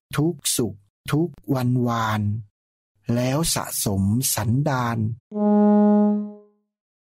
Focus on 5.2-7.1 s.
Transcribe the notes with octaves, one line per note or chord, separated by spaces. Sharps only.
G#3